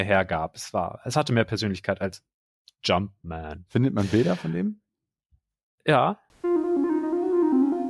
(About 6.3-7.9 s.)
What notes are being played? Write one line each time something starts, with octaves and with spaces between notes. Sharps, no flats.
F4
D#4
F4
C#4
F4
D#4
D#4
F4
F#4
F4
D#4
C4
C#4
F4